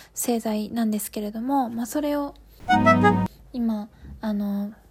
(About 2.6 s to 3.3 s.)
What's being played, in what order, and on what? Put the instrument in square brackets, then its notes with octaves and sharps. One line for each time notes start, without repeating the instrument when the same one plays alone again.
[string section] G#2 F#3 B3 D#4 [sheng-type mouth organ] F#5
[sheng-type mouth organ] E5
G#4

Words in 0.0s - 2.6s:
製剤なんですけれども、まあ、それを